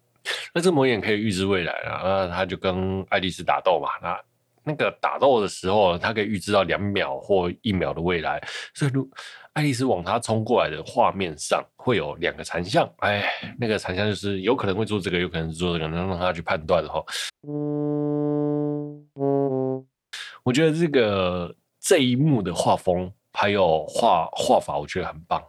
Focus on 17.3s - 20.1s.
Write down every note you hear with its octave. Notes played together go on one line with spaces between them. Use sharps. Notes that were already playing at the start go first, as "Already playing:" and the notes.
D3
C#3
C3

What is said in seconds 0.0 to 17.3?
那这魔眼可以预知未来啊，那他就跟爱丽丝打斗嘛，那那个打斗的时候，他可以预知到两秒或一秒的未来，所以如。爱丽丝往他冲过来的画面上会有两个残像，哎，那个残像就是有可能会做这个，有可能做这个，能让他去判断的话，